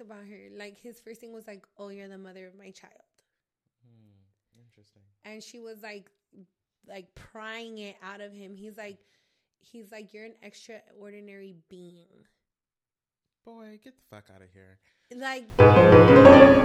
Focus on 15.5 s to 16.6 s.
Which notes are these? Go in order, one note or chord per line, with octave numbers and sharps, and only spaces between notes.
G#2 B4
F3 C5
G#2 B4
C#3 B4
C5
F2 C#5
D5
C#5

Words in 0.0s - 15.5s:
about her. Like his first thing was like, "Oh, you're the mother of my child." Hmm, interesting. And she was like, like prying it out of him. He's like, he's like, "You're an extraordinary being." Boy, get the fuck out of here. Like,